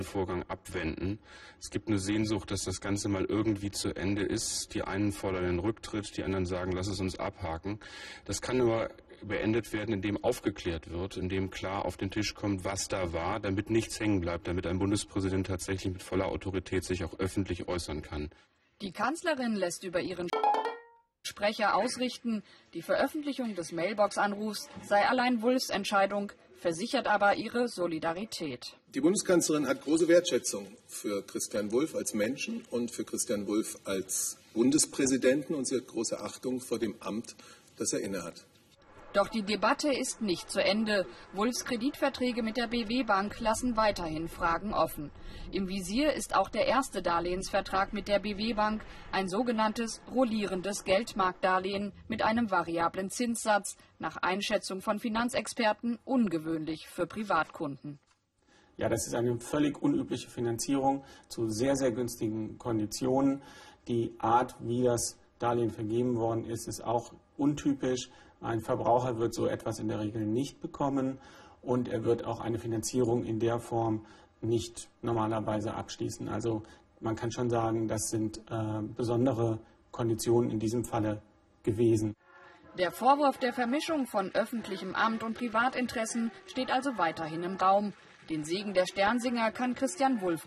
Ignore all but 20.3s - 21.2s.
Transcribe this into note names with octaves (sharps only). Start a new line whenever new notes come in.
A4
G#5
A4
A#4